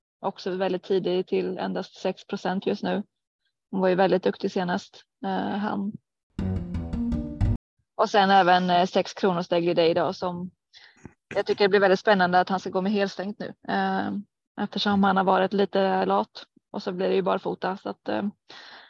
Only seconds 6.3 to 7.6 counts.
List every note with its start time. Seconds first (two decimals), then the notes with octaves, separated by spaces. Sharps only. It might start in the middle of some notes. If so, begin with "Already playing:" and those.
6.39 F#2
6.56 F3
6.74 E2
6.93 A#3
7.12 D#3 D4
7.41 G1 A#2